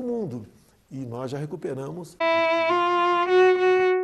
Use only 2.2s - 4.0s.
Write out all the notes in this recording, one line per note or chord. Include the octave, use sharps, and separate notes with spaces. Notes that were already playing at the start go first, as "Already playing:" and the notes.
Already playing: E4
F4
F#4
F#4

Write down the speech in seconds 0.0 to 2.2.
mundo. E nós já recuperamos